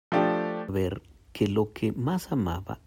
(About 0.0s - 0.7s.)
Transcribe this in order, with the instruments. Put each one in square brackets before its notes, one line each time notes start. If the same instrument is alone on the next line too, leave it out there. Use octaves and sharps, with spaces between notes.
[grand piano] F3 A3 D4 G4